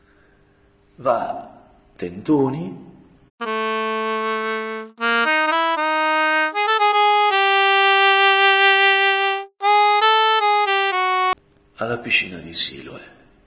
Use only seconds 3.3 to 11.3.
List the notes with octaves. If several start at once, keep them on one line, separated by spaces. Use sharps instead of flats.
A#3
A3
A#3
D#4
D#4
E4
D#4
G#4
A4
G#4
G#4
G4
G#4
A4
G#4
G4
F#4